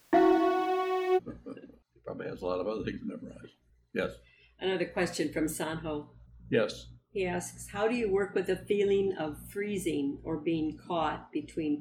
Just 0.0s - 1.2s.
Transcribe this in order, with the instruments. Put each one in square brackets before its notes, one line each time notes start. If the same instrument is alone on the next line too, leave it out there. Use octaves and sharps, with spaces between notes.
[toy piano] E4 F5 [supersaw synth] F#4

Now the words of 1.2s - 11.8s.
probably has a lot of other things memorized. Yes. Another question from Sanho. Yes. He asks, How do you work with the feeling of freezing or being caught between